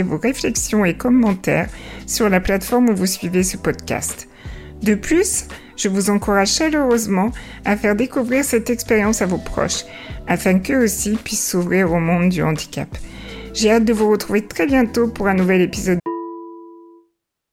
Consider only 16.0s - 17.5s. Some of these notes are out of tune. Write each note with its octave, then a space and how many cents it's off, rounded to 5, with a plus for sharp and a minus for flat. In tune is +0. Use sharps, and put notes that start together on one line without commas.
E4 +45 A4 +0 B5 +0